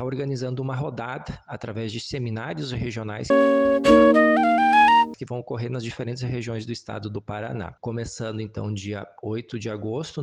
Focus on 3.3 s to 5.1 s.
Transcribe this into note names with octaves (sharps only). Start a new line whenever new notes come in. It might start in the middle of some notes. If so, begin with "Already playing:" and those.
Already playing: A#3 C#4 G4 C#5
A#3 D#4 A#4 C#5
D#5
G5
F5
G5
G#5
A#5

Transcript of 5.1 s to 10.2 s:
que vão ocorrer nas diferentes regiões do estado do Paraná. Começando, então, dia 8 de agosto,